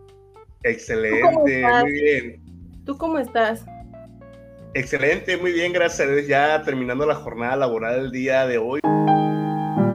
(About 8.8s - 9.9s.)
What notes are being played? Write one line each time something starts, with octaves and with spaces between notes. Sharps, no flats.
D#3 G#3 G#5
G5
A#2 G3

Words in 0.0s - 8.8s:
Excelente, muy bien. ¿Tú cómo estás? Excelente, muy bien, gracias a Dios. Ya terminando la jornada laboral del día de hoy.